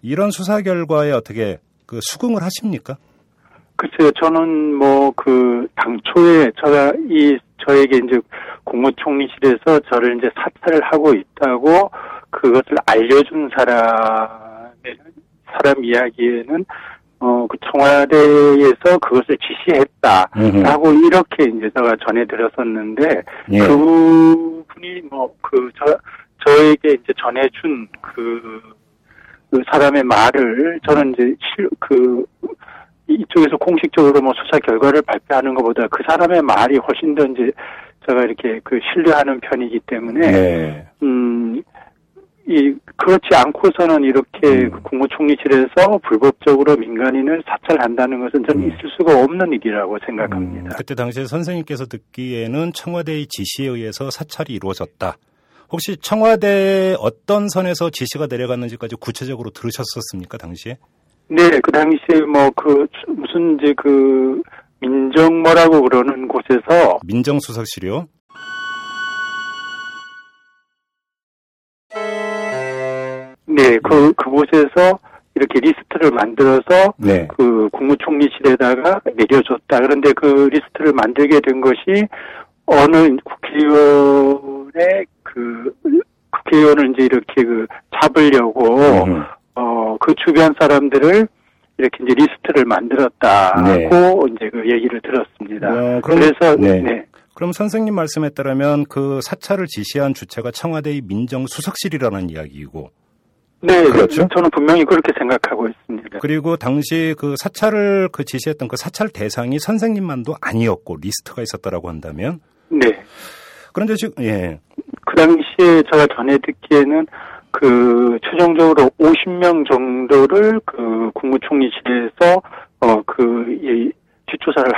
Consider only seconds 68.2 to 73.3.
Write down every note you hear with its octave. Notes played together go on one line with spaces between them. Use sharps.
C#6 F#6
G#3 A4 E5
C3